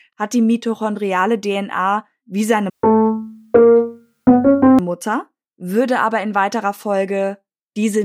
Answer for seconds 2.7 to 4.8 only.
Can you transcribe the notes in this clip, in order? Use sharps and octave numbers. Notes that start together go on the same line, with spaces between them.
A3
A#3
B3
C#4
C4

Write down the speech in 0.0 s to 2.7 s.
hat die mitochondriale DNA wie seine